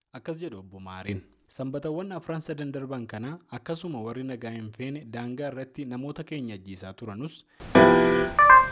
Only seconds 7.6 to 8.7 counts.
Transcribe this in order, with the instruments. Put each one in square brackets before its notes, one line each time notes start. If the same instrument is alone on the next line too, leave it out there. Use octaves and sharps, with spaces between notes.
[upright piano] C3 F3 B3 E4
[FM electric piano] D5
C5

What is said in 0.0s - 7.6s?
አከስ ጀዶ ቦማሪን Sanbatawwan afran sadan darban kana akkasuma warri nagaa hin feene daangaa irratti namoota keenya ajjeesaa turanus